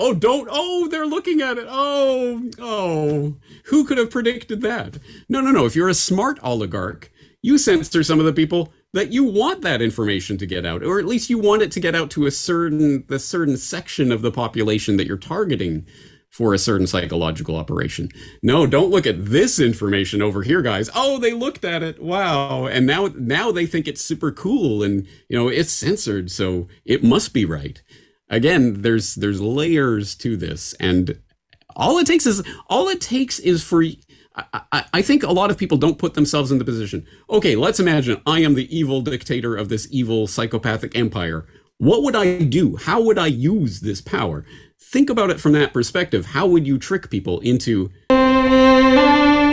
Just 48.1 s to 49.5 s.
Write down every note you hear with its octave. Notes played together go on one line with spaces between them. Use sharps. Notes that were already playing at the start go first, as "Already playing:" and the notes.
Already playing: C4
C4
D4